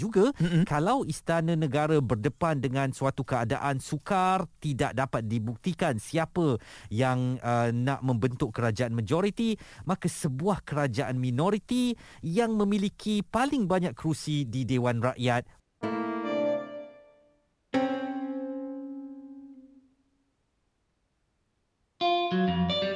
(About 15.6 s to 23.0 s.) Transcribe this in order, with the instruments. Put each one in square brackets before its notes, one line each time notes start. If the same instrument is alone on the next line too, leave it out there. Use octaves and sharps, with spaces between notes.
[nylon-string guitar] A3 E4 [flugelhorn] A#3
[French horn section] D2 C3 D4 [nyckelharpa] D5
[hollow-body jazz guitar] C4 C#4
[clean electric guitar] F4
F#3
F2
D5
G3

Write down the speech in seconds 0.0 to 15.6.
juga mm-hmm. kalau istana negara berdepan dengan suatu keadaan sukar tidak dapat dibuktikan siapa yang uh, nak membentuk kerajaan majoriti maka sebuah kerajaan minoriti yang memiliki paling banyak kerusi di Dewan Rakyat